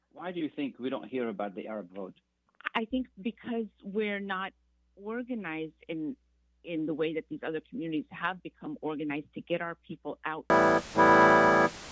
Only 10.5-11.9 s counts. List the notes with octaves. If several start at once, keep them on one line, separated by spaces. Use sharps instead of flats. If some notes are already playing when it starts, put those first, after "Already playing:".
Already playing: A2 E3 G3 B3 E4
A2 E3 G3 B3 E4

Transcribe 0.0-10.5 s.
Why do you think we don't hear about the Arab vote? I think because we're not organized in in the way that these other communities have become organized to get our people out